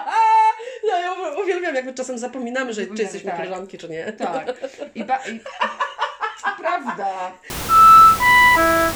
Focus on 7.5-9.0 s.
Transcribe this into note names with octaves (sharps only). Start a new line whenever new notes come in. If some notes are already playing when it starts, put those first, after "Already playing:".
E6
B5
E4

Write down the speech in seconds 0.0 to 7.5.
No, ja uwielbiam, jak my czasem zapominamy, że czy jesteśmy tak. koleżanki, czy nie. Tak. I, ba- i... Prawda.